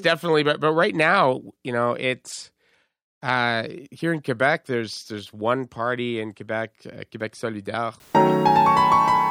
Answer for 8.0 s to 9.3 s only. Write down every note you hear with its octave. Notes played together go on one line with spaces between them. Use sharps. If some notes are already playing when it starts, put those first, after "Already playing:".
D#3 F#3 A3 C#4 A#5
G#5
A5
C#6
B5
C#6
B5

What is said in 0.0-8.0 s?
definitely but but right now you know it's uh, here in Quebec there's there's one party in Quebec uh, Quebec Solidaire